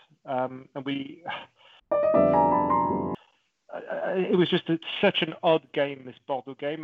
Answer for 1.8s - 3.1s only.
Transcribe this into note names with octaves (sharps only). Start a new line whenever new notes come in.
D5
D#5
F2 D3 G3 B3 D5 E5
G#5 A#5
A5 B5
A#5 C6
F2 D3 G3 B3